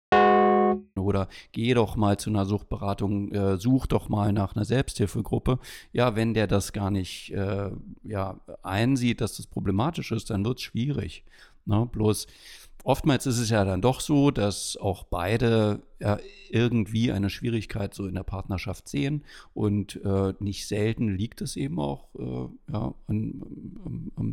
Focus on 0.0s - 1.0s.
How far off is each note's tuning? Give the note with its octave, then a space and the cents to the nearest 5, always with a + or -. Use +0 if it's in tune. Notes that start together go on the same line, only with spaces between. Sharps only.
G#3 -15 F#4 -15 B4 +35